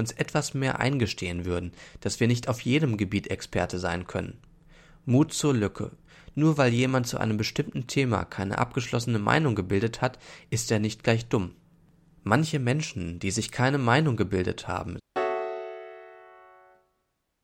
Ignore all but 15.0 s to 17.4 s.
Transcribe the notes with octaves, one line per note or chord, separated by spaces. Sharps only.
F#4 A4 C#5 E5 D#6